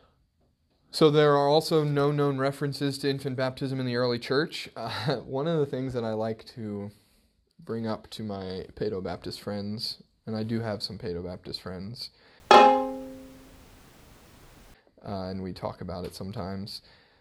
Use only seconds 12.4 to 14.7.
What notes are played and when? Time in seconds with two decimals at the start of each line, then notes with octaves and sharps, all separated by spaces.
12.51 C4 G#4